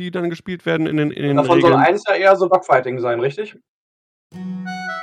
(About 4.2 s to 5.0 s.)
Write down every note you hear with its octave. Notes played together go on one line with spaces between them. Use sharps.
E3 F#3 F#4
F#5
E5